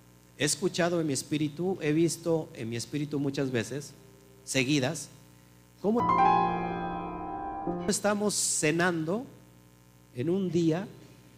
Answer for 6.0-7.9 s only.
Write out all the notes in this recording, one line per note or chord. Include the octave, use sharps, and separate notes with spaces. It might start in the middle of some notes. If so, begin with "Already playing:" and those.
Already playing: A#1 G#2 F3 B5
C6
G5
G#5
F3